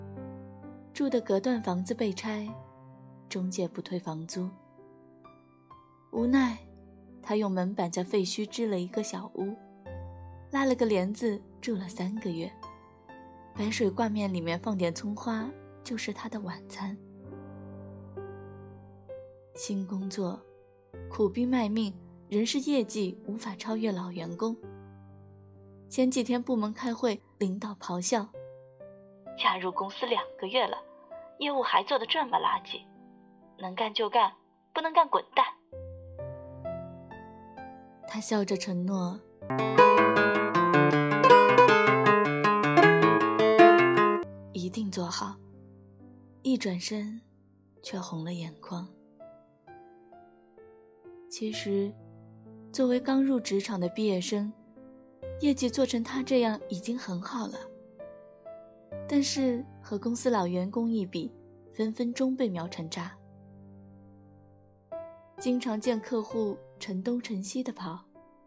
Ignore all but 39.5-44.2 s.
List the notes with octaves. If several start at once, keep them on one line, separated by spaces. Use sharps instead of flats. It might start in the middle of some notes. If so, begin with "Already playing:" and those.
Already playing: C3
A3
G#3 B4
A2
G#3
A2
F3
D3
D3
G#3
C5
G#3 B4
C3
B4
G#3 A4
C3
G#3
D3
G#3
D3
F4
E3 G#4
A2
A2
A3
G#3 F4
C3
G#3